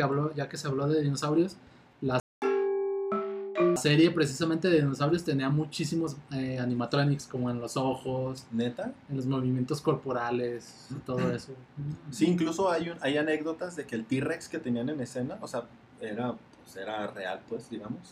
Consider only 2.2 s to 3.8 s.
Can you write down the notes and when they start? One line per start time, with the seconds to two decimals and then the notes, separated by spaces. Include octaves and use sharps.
2.42 C4 G4 A4 G#5
3.12 G#3
3.55 F3 F4 D#5